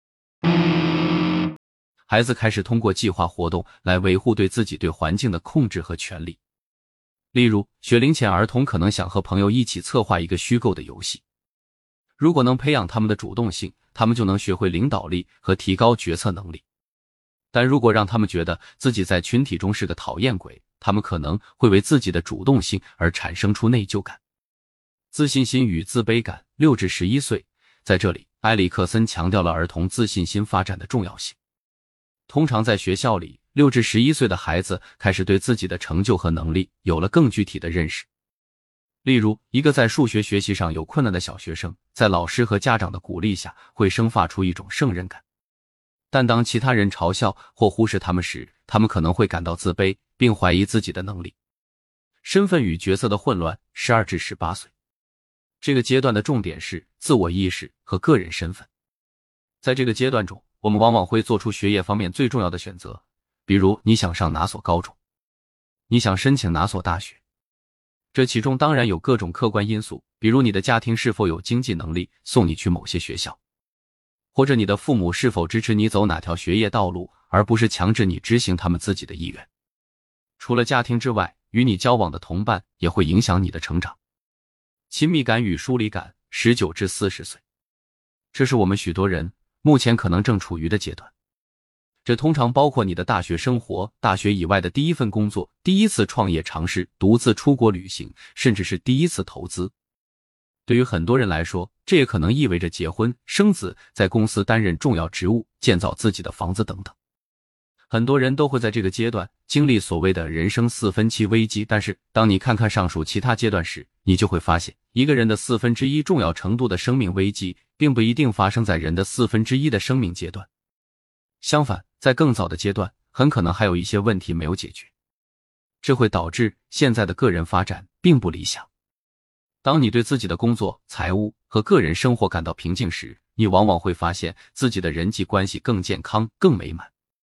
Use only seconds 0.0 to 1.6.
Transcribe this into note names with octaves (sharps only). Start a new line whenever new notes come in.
F2 E3 F3 D#4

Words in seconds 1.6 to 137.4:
孩子开始通过计划活动来维护对自己对环境的控制和权利。例如，学龄前儿童可能想和朋友一起策划一个虚构的游戏。如果能培养他们的主动性，他们就能学会领导力和提高决策能力。但如果让他们觉得自己在群体中是个讨厌鬼，他们可能会为自己的主动性而产生出内疚感。自信心与自卑感，六至十一岁，在这里。埃里克森强调了儿童自信心发展的重要性。通常在学校里，六至十一岁的孩子开始对自己的成就和能力有了更具体的认识。例如，一个在数学学习上有困难的小学生，在老师和家长的鼓励下，会生发出一种胜任感。但当其他人嘲笑或忽视他们时，他们可能会感到自卑，并怀疑自己的能力。身份与角色的混乱，十二至十八岁。这个阶段的重点是自我意识和个人身份。在这个阶段中，我们往往会做出学业方面最重要的选择，比如你想上哪所高中，你想申请哪所大学。这其中当然有各种客观因素，比如你的家庭是否有经济能力送你去某些学校，或者你的父母是否支持你走哪条学业道路，而不是强制你执行他们自己的意愿。除了家庭之外，与你交往的同伴也会影响你的成长。亲密感与疏离感，十九至四十岁，这是我们许多人目前可能正处于的阶段。这通常包括你的大学生活、大学以外的第一份工作、第一次创业尝试、独自出国旅行，甚至是第一次投资。对于很多人来说，这也可能意味着结婚、生子，在公司担任重要职务、建造自己的房子等等。很多人都会在这个阶段经历所谓的人生四分期危机。但是，当你看看上述其他阶段时，你就会发现，一个人的四分之一重要程度的生命危机，并不一定发生在人的四分之一的生命阶段。相反，在更早的阶段，很可能还有一些问题没有解决，这会导致现在的个人发展并不理想。当你对自己的工作、财务和个人生活感到平静时，你往往会发现自己的人际关系更健康、更美满。